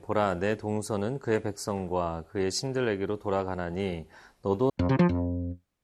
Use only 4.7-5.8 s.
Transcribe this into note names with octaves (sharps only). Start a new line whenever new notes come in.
F2
C3
F3
F2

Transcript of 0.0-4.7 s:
보라 내 동서는 그의 백성과 그의 신들에게로 돌아가나니 너도